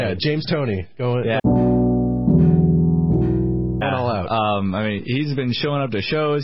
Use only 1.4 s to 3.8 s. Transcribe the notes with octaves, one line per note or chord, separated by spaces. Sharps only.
B1 B2 B3 D4 F#4
E2 D3 F#3
B1 B2 B3 E4